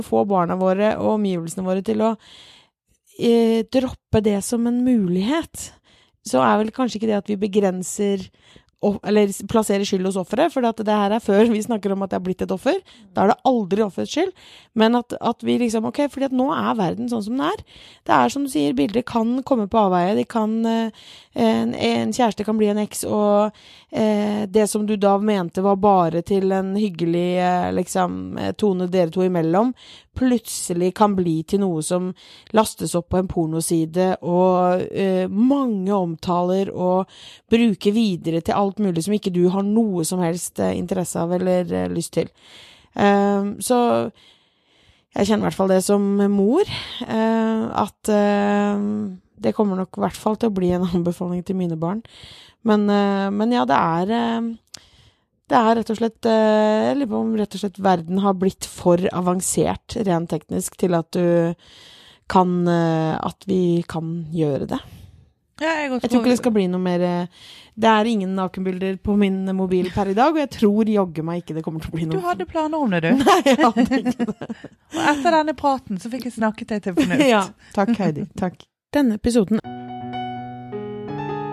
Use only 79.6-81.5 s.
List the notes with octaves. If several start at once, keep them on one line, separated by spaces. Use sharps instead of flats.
B2 F#5
F#5
B2
F#5
B2
G#3
D3 G#5
A5
G#4 G#5